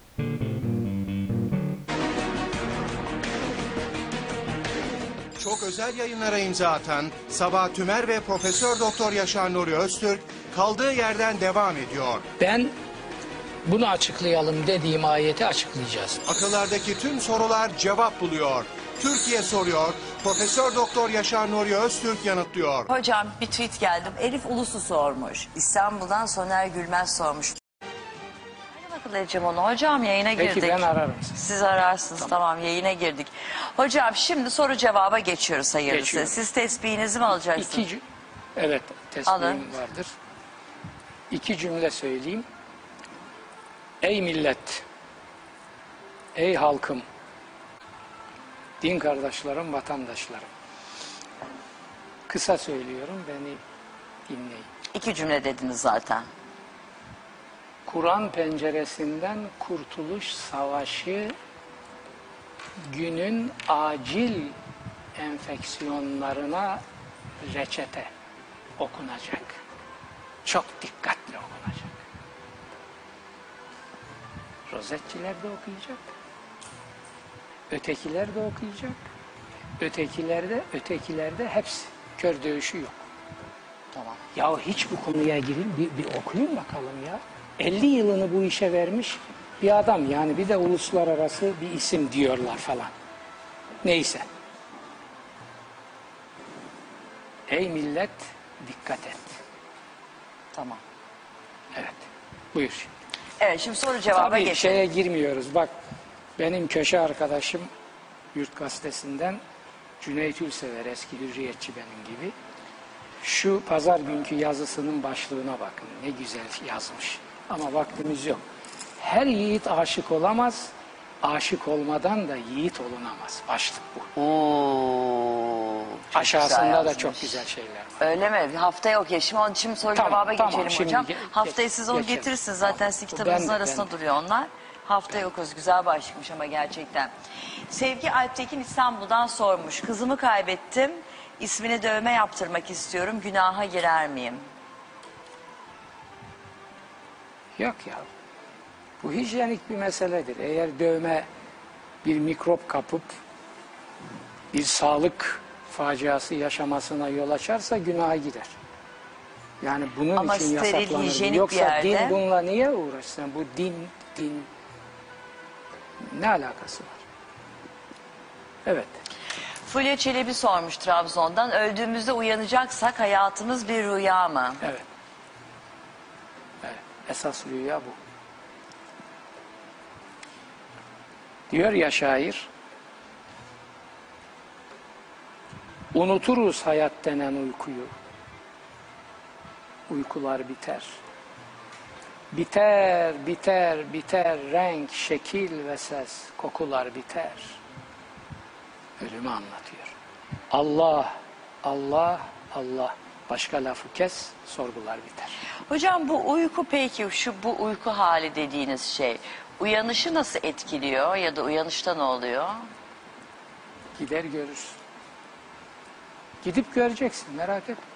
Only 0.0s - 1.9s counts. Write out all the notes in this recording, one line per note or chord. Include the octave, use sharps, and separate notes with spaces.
A#2 D3
A2 C3
G2 A#2
G2
G2
G2 A#2
D3 F#3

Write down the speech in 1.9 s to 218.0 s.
Çok özel yayınlara imza atan Sabah Tümer ve Profesör Doktor Yaşar Nuri Öztürk kaldığı yerden devam ediyor. Ben bunu açıklayalım dediğim ayeti açıklayacağız. Akıllardaki tüm sorular cevap buluyor. Türkiye soruyor. Profesör Doktor Yaşar Nuri Öztürk yanıtlıyor. Hocam bir tweet geldim. Elif Ulusu sormuş. İstanbul'dan Soner Gülmez sormuş. Edeceğim onu. Hocam yayına Peki, girdik. ben ararım sizi. Siz ararsınız tamam. yayına girdik. Hocam şimdi soru cevaba geçiyoruz hayırlısı. Geçiyorum. Siz tesbihinizi mi alacaksınız? İki evet tesbihim Alın. vardır. İki cümle söyleyeyim. Ey millet, ey halkım, din kardeşlerim, vatandaşlarım. Kısa söylüyorum, beni dinleyin. İki cümle dediniz zaten. Kur'an penceresinden kurtuluş savaşı günün acil enfeksiyonlarına reçete okunacak. Çok dikkatli okunacak. Rozetçiler de okuyacak. Ötekiler de okuyacak. Ötekilerde, ötekilerde hepsi. Kör dövüşü yok. Tamam. Ya hiç bu konuya girin bir, bir okuyun bakalım ya. 50 yılını bu işe vermiş bir adam yani bir de uluslararası bir isim diyorlar falan. Neyse. Ey millet dikkat et. Tamam. Evet. Buyur şimdi. Evet şimdi soru cevaba Tabii geçelim. şeye girmiyoruz. Bak benim köşe arkadaşım Yurt Gazetesi'nden Cüneyt Ülsever eski hürriyetçi benim gibi. Şu pazar günkü yazısının başlığına bakın. Ne güzel yazmış. Ama vaktimiz yok. Her yiğit aşık olamaz. Aşık olmadan da yiğit olunamaz. Başlık bu. Oo, çok Aşağısında güzel da yazmış. çok güzel şeyler var. Öyle mi? Haftaya okey. Şimdi, onun- şimdi soru Tamam, cevaba tamam. geçelim Şimdi hocam. ge- Haftaya geç- siz onu geçelim. getirirsiniz. Zaten sizin Tamam. kitabınızın Ben de- arasında ben de. duruyor onlar. Haftaya okuruz. Güzel başlıkmış ama gerçekten. Sevgi Alptekin İstanbul'dan sormuş. Kızımı kaybettim. İsmini dövme yaptırmak istiyorum. Günaha girer miyim? Yok ya. Bu hijyenik bir meseledir. Eğer dövme bir mikrop kapıp bir sağlık faciası yaşamasına yol açarsa günaha gider. Yani bunun Ama için steril, yasaklanır. Yoksa yerde- din bununla niye uğraşsın? Bu din, din ne alakası var? Evet. Fulya Çelebi sormuş Trabzon'dan. Öldüğümüzde uyanacaksak hayatımız bir rüya mı? Evet. Esas rüya bu. Diyor ya şair, unuturuz hayat denen uykuyu. Uykular biter. Biter, biter, biter, renk, şekil ve ses, kokular biter. Ölümü anlatıyor. Allah, Allah, Allah. Başka lafı kes, sorgular biter. Hocam bu uyku peki şu bu uyku hali dediğiniz şey uyanışı nasıl etkiliyor ya da uyanışta ne oluyor? Gider görürsün. Gidip göreceksin, merak etme.